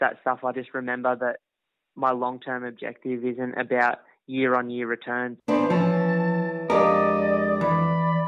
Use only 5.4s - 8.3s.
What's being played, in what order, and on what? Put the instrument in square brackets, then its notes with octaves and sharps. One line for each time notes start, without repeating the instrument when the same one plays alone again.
[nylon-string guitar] E3 B3 D4 [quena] C5
[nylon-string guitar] E3 C#4 [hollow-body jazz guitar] F3 [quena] A5
[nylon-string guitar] F2 D4 [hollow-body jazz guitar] G#3 G4 A#4 [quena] D5 [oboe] D#5
[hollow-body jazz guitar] E3 [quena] D5 [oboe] B5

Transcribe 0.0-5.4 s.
that stuff, I just remember that my long term objective isn't about year on year returns.